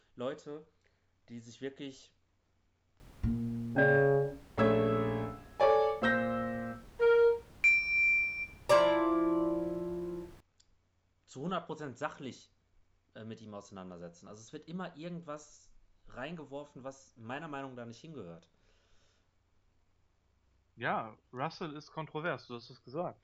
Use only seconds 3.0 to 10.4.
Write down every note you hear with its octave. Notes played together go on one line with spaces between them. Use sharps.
A#2
C#3 C#4 D5
A#1 A3 C#4 E6 G#6
A4 C#5 D5 G#5
A#2 C5 E6 G6 A#6
A#4
D7
F3 E4 D5 A#5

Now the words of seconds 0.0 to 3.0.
Leute, die sich wirklich